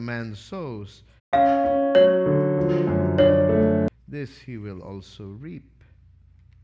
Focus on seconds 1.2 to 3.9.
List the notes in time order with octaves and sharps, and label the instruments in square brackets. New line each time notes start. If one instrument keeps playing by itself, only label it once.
[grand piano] C#4 [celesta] F5
[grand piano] C#4
[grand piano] F#3 [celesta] C#5
[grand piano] D3
F3
F#2
[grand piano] D4 [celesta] C#5
[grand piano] A3